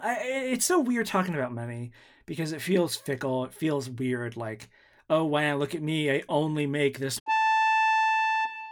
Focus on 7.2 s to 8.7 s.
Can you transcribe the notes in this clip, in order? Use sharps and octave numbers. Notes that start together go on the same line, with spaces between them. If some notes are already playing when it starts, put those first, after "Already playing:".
A5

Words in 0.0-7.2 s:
I, it's so weird talking about money because it feels fickle. It feels weird. Like, oh wow, look at me! I only make this